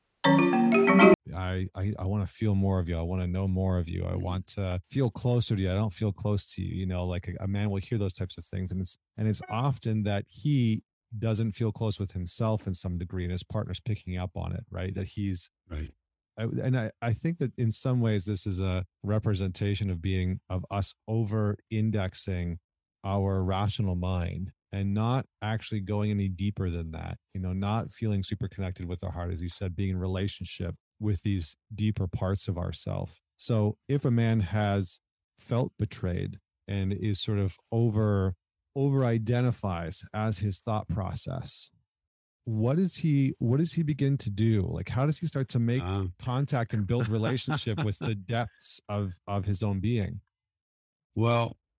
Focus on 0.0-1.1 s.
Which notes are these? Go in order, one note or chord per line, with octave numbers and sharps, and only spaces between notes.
D#3 F#3 C#4 C#5 A#5
F4
A#3
G4 E5
F#3 G3 C4
G#3 C4 E4 F#4 G4 D#5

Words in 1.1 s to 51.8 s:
I, I, I want to feel more of you. I want to know more of you. I mm-hmm. want to feel closer to you. I don't feel close to you. You know, like a, a man will hear those types of things. And it's, and it's often that he doesn't feel close with himself in some degree and his partner's picking up on it, right? That he's, right. I, and I, I think that in some ways this is a representation of being of us over indexing our rational mind and not actually going any deeper than that you know not feeling super connected with our heart as you said being in relationship with these deeper parts of ourself. So if a man has felt betrayed and is sort of over over identifies as his thought process what does he what does he begin to do? Like how does he start to make um, contact and build relationship with the depths of of his own being? Well